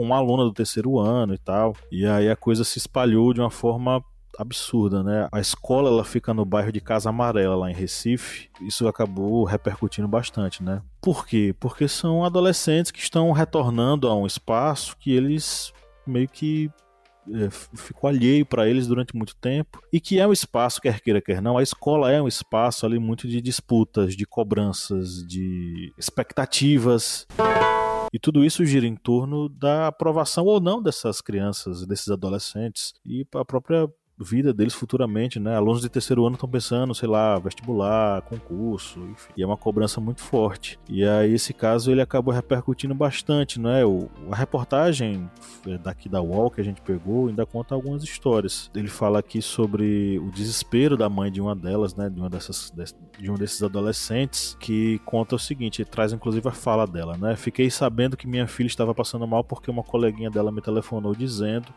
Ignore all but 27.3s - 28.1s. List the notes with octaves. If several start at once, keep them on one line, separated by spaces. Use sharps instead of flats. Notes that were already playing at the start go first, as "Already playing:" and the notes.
A3
C4
C#5
A3
B4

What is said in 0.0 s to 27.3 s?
uma aluna do terceiro ano e tal, e aí a coisa se espalhou de uma forma absurda, né? A escola ela fica no bairro de Casa Amarela, lá em Recife. Isso acabou repercutindo bastante, né? Por quê? Porque são adolescentes que estão retornando a um espaço que eles meio que é, ficou alheio para eles durante muito tempo e que é um espaço, quer queira, quer não, a escola é um espaço ali muito de disputas, de cobranças, de expectativas